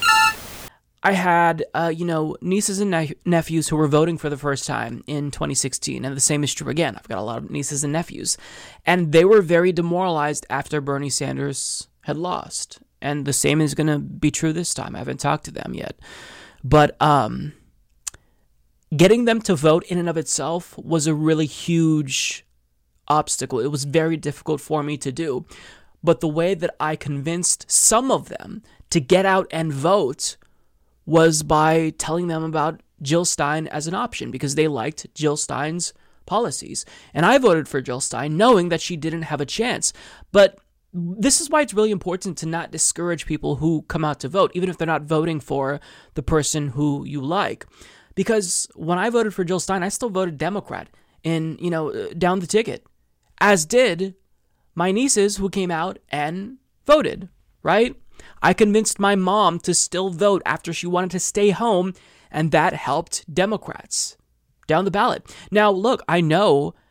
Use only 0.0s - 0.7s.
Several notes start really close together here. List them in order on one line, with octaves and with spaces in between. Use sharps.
F6 E6 A5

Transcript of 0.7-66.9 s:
I had, uh, you know, nieces and ne- nephews who were voting for the first time in 2016, and the same is true again. I've got a lot of nieces and nephews, and they were very demoralized after Bernie Sanders had lost. And the same is going to be true this time. I haven't talked to them yet. But um, getting them to vote in and of itself was a really huge obstacle. It was very difficult for me to do. But the way that I convinced some of them to get out and vote was by telling them about Jill Stein as an option because they liked Jill Stein's policies. And I voted for Jill Stein knowing that she didn't have a chance. But this is why it's really important to not discourage people who come out to vote, even if they're not voting for the person who you like. Because when I voted for Jill Stein, I still voted Democrat in, you know, uh, down the ticket, as did my nieces who came out and voted, right? I convinced my mom to still vote after she wanted to stay home, and that helped Democrats down the ballot. Now, look, I know